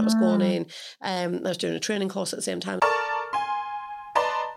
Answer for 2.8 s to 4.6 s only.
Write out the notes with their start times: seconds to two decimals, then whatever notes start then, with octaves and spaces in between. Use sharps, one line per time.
2.82 A4 A#4 D5 A5 C#6 F6
3.33 G#5 C6
4.15 B4 D5 D#5 A5 A#5 C6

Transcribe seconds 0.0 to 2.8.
that was going mm. in. Um, I was doing a training course at the same time.